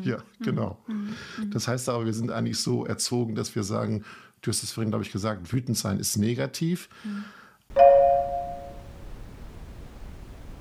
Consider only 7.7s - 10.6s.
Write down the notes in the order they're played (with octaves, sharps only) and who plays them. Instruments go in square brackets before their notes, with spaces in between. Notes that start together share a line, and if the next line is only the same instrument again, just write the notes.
[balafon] C#5 F5